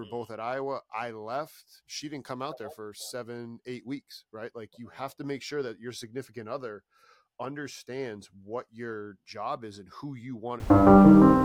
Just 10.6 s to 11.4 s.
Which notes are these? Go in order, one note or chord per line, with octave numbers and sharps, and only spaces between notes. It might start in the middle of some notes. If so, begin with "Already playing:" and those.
G2
G3
D#3
C4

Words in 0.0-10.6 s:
mm. both at Iowa. I left. She didn't come out there for seven, eight weeks, right? Like you have to make sure that your significant other understands what your job is and who you want